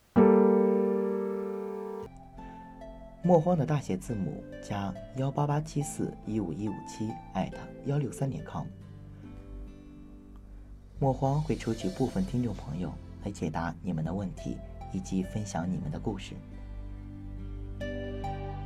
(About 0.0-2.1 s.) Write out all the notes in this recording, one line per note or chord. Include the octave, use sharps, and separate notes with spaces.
G3 A#3 A4